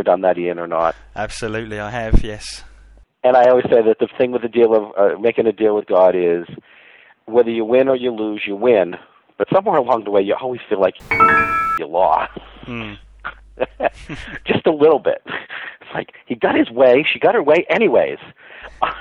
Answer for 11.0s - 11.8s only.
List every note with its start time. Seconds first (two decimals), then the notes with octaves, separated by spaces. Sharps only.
11.11 C#7
11.20 E6
11.28 G#6
11.37 D7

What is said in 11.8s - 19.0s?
you lost. Mm. Just a little bit. It's like he got his way, she got her way, anyways.